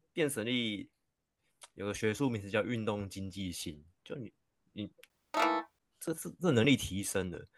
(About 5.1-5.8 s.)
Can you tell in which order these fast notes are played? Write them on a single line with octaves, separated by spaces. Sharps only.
D#4 A3 A#3 E3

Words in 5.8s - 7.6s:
这是这能力提升了，